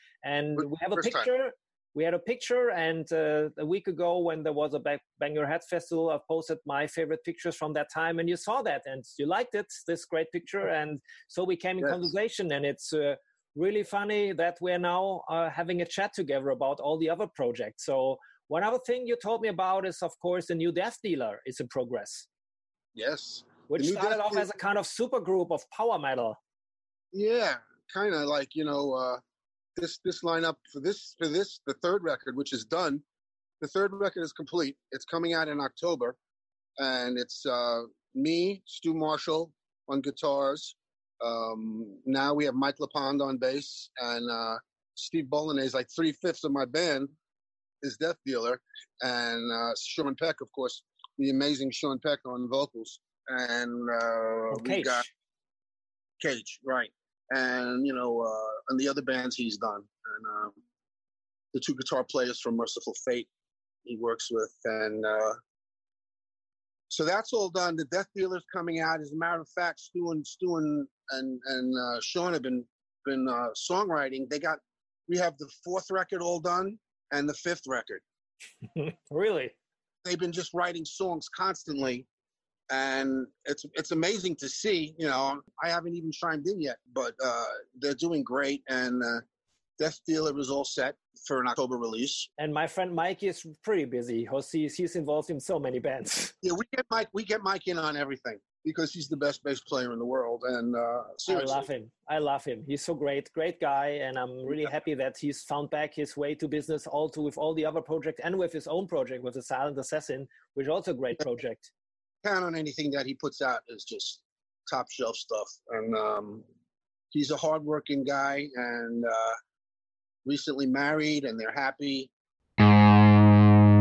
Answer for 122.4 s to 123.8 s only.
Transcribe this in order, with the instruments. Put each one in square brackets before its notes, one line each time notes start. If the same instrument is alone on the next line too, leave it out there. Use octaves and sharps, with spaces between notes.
[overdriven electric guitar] G#2